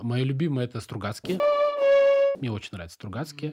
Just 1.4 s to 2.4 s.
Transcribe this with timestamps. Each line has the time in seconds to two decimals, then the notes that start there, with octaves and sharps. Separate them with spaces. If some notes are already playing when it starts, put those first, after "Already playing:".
Already playing: D5
1.79 C#5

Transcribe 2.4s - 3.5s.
Мне очень нравятся Стругацкие.